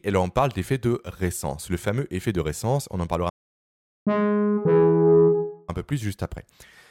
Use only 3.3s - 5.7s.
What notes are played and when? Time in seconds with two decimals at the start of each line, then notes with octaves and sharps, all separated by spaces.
4.07 G#3
4.65 E3 G#4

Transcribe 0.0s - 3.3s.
et là on parle d'effet de récence, le fameux effet de récence, on en parlera